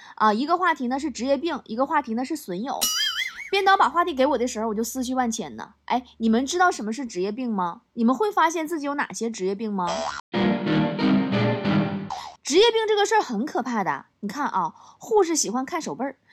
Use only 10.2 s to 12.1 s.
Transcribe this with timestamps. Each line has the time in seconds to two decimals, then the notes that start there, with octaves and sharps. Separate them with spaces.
10.34 G3 A#3 D4 F4 A#4
10.66 D#3 G3 A#3 D4
10.99 G3 C4 D#4 A#4
11.32 A#2 G#3 D4 G4 D5
11.64 G#2 D#3 G3 D4 G4